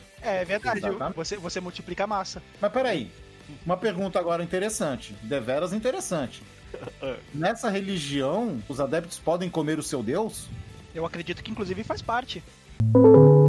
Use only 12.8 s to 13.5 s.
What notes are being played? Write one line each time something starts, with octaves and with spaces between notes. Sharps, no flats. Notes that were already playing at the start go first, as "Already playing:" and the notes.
Already playing: A2
C4 B4
A4
D3 G#4 B4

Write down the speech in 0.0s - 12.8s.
É verdade, Exatamente. você, você multiplica a massa. Mas peraí, uma pergunta agora interessante, deveras interessante. Nessa religião, os adeptos podem comer o seu Deus? Eu acredito que inclusive faz parte.